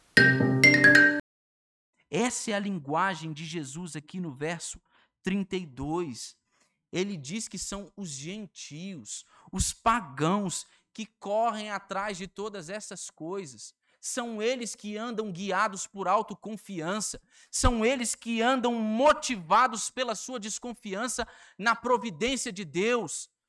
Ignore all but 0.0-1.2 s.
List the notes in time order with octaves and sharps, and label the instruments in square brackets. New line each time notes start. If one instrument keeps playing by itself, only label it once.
[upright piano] C3 [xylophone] G6 A#6
[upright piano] C3
[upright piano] D4 [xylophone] C7
[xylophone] A#6
[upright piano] D4 [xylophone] G#6
[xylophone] G6 A#6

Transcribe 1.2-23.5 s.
Essa é a linguagem de Jesus aqui no verso 32. Ele diz que são os gentios, os pagãos que correm atrás de todas essas coisas. São eles que andam guiados por autoconfiança, são eles que andam motivados pela sua desconfiança na providência de Deus,